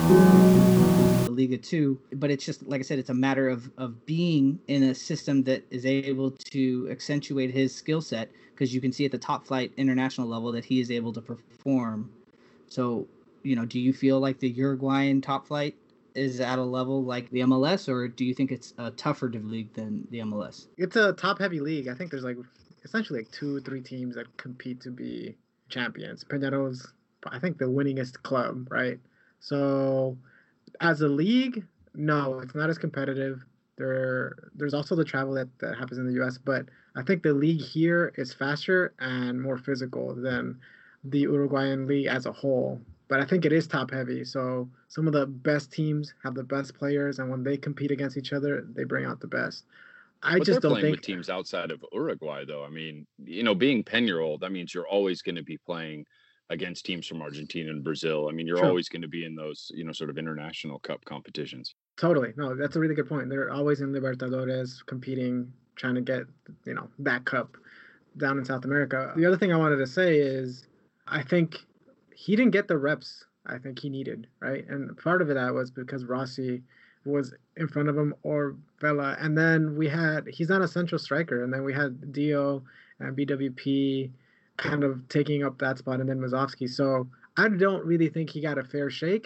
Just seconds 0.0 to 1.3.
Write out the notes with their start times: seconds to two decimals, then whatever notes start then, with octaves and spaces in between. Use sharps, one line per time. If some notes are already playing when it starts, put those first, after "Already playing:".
Already playing: E2
0.10 F#3 G#3
0.32 B2
0.54 B2
0.77 E2
0.98 B2